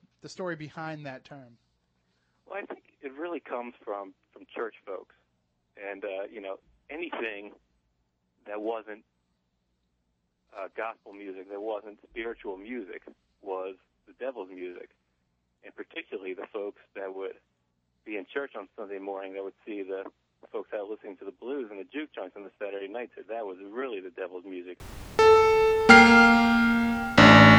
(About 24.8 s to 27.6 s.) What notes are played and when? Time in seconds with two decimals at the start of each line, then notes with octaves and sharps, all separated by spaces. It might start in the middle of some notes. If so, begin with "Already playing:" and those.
25.19 A4
25.89 A#3 G5 F6 C7
27.18 A1 D4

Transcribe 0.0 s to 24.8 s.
the story behind that term? Well, I think it really comes from from church folks, and uh, you know anything that wasn't uh, gospel music, that wasn't spiritual music, was the devil's music, and particularly the folks that would be in church on Sunday morning that would see the folks out listening to the blues and the juke joints on the Saturday night said that was really the devil's music.